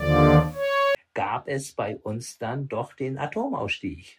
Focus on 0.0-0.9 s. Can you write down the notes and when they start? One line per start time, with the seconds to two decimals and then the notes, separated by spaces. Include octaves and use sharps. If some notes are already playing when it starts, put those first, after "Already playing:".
Already playing: D#2 D3 F3 D5
0.54 C#5